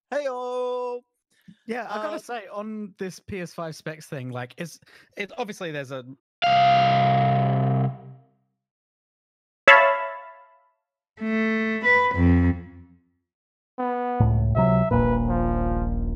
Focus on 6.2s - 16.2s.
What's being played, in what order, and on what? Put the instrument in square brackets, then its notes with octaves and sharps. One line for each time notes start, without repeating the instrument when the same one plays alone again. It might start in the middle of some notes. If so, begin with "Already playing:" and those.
[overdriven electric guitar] C2 F5
[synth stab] C#5 E5 F5 A5 B5
[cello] A3
B4
F2
[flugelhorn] B3
[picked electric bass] C#2 A2
[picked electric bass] C#2 C3 F#3 [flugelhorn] E5
[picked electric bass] D#1 A#1 A#2 [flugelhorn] B4
[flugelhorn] F3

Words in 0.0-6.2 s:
Hey oh, Yeah, I gotta Uh, say on this PS5 specs thing, like, it's it obviously there's a